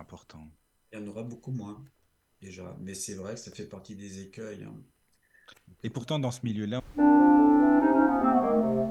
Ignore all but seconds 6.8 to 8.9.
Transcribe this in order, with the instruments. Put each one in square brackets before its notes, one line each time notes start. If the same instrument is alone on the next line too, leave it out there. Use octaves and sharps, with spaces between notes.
[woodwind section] A#2 C4 D4
F3
A2
E3
C3 C#4 D#4
C#4 D#4
F3
B3 C#4
C3 A#3 C4
A3 B3
D#3 G#3 A#3
A3
C3